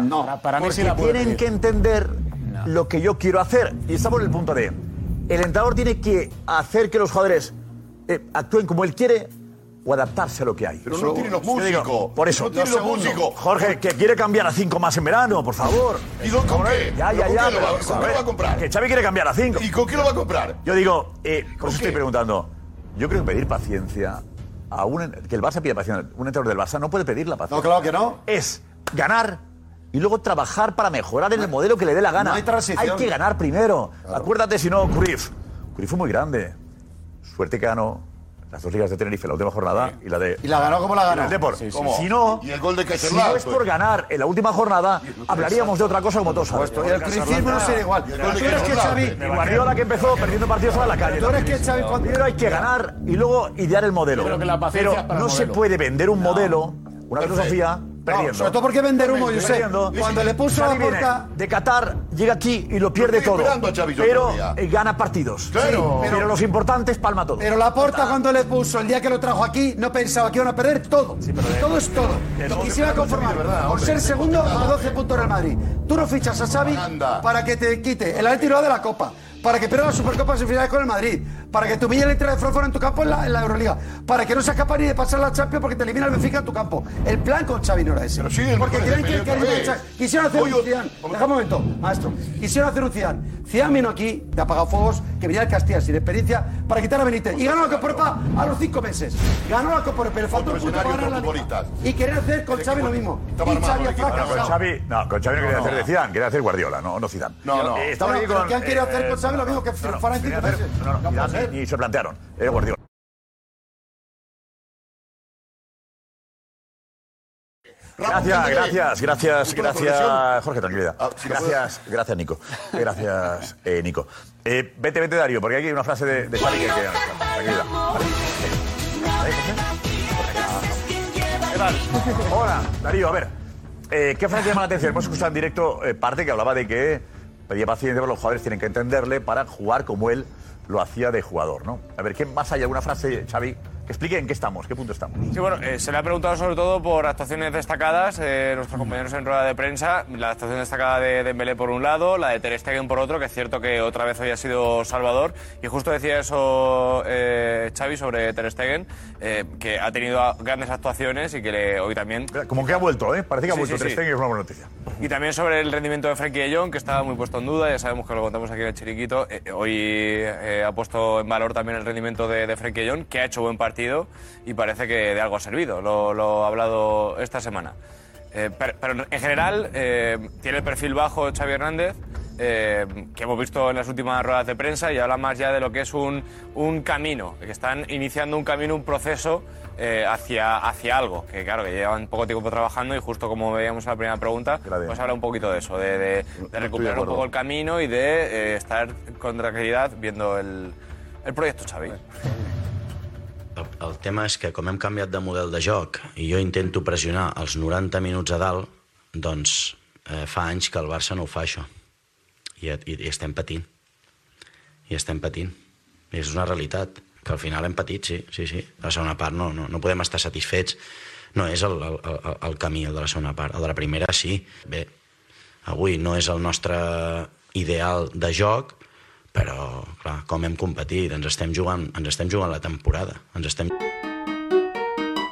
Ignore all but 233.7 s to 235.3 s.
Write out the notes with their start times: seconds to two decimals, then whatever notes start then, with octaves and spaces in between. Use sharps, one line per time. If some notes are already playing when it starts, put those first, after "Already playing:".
Already playing: F#4 A5
233.80 A4
234.03 D#4
234.27 D#4
234.51 F#4
234.75 A#4
234.97 D#4
235.16 B5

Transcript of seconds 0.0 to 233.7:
No, para, mí porque sí la puedo tienen pedir. que entender No. lo que yo quiero hacer. Y estamos en el punto de. El entrenador tiene que hacer que los jugadores eh, actúen como él quiere o adaptarse a lo que hay. Pero no Eso- tienen los digo, músicos. Por eso. No tienen los músicos. Jorge, que quiere cambiar a cinco más en verano, por favor. ¿Y dónde con qué? Ya, ya, con ya. qué lo va- con qué lo va a comprar? Que Xavi quiere cambiar a cinco. ¿Y con qué lo va a comprar? Yo digo, eh, por eso estoy preguntando. Yo creo que pedir paciencia a un. que el Barça pida paciencia. Un entrenador del Barça no puede pedir la paciencia. No, claro que no. Es ganar y luego trabajar para mejorar en el modelo que le dé la gana. No hay, hay que ganar primero. Claro. Acuérdate, si no, Cruyff. Cruyff fue muy grande. Suerte que ganó las dos ligas de Tenerife, la última jornada sí. y la de. Y la ganó como la ganó. El Deport. Sí, sí, si no, y el gol de si no es por pues. ganar en la última jornada, hablaríamos de otra cosa como todos sabes. Y el criticismo no será igual. Tú eres que Xavi. Guardiola que empezó perdiendo partidos a la calle. Tú eres que Xavi cuando. Primero hay que ganar y luego idear el modelo. Pero no se puede vender un modelo, una filosofía perdiendo. sobre todo porque vender humo, Josep. Perdiendo. Cuando le puso Xavi la porta- de Qatar, llega aquí y lo pierde estoy todo. esperando a Xavi yo pero todavía. eh, gana partidos. Claro. Sí, pero, los importantes palma todo. Pero la porta cuando le puso el día que lo trajo aquí no pensaba que iban a perder todo. todo es todo. Y se iba a conformar por ser segundo a 12 puntos Real Madrid. Tú no fichas a Xavi para que te quite el Atlético de la Copa, para que pierda la Supercopa en finales con el Madrid, para que te humille la entrada de Frankfurt en tu campo en la, en la Euroliga, para que no seas capaz ni de pasar la Champions porque te elimina el Benfica en tu campo. El plan con Xavi no era ese. porque creen que, que quisieron hacer un Zidane. Deja un momento, maestro. Quisieron hacer un Zidane. Zidane vino aquí de apagafuegos, que venía del Castilla sin experiencia, para quitar a Benítez. Y ganó la Copa Europa a los cinco meses. Ganó la Copa Europa, pero le faltó un punto para ganar la Liga. Y querer hacer con Xavi lo mismo. Y Xavi ha fracasado. No, con Xavi no quería hacer de Zidane, quería hacer Guardiola, no, no Zidane. No, no. Eh, Bueno, aquí con, ¿qué han querido eh, hacer con Xavi? Lo mismo que ni se plantearon, era Guardiola. Gracias, gracias, gracias, ¿Una gracias? Jorge, tranquilidad. Ah, Gracias, gracias, Nico. Gracias, eh, Nico. Eh, vete, vete, Darío, porque aquí hay una frase de, de Xavi que... tranquilidad. ¿vale? ¿Ahí, José? ¿Qué tal? Hola, Darío, a ver. eh, ¿Qué frase llama la atención? Hemos escuchado en directo eh, parte que hablaba de que pedía paciencia, pero los jugadores tienen que entenderle para jugar como él lo hacía de jugador, ¿no? A ver, ¿qué más hay? ¿Alguna frase, Xavi, explique en qué estamos, qué punto estamos? Sí, bueno, eh, se le ha preguntado sobre todo por actuaciones destacadas de nuestros compañeros en rueda de prensa. La actuación destacada de Dembélé por un lado, la de Ter Stegen por otro, que es cierto que otra vez hoy ha sido Salvador. Y justo decía eso eh, Xavi sobre Ter Stegen, eh, que ha tenido grandes actuaciones y que le- hoy también... Como que ha vuelto, ¿eh? Parece que ha Sí, vuelto sí, Ter. Stegen, es una buena noticia. Y también sobre el rendimiento de Frenkie de Jong, que estaba muy puesto en duda, ya sabemos que lo contamos aquí en el Chiriquito. Eh, hoy eh, ha puesto en valor también el rendimiento de, de Frenkie de Jong, que ha hecho buen partido y parece que de algo ha servido. Lo, lo ha hablado esta semana. Eh, pero, pero en general eh, tiene el perfil bajo Xavi Hernández, eh, que hemos visto en las últimas ruedas de prensa y habla más ya de lo que es un, un camino, que están iniciando un camino, un proceso eh, hacia, hacia algo, que claro, que llevan poco tiempo trabajando y justo como veíamos en la primera pregunta, pues habla un poquito de eso, de, de- de recuperar un acuerdo. poco el camino y de eh, estar con tranquilidad viendo el, el proyecto Xavi. El, el tema és que com hem canviat de model de joc i jo intento pressionar els 90 minuts a dalt, doncs eh, fa anys que el Barça no ho fa això. I, i, i estem patint. I estem patint. I és una realitat, que al final hem patit, sí, sí, sí. La segona part no, no, no podem estar satisfets. No és el, el, el, el camí, el de la segona part. El de la primera, sí. Bé, avui no és el nostre ideal de joc, però, clar, com hem competit, ens estem jugant, ens estem jugant la temporada, ens estem